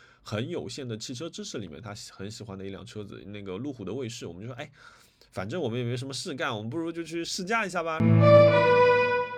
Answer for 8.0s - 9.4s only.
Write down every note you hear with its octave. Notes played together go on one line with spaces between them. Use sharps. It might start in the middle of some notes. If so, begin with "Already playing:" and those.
Already playing: A2 E3 A3
D5
B4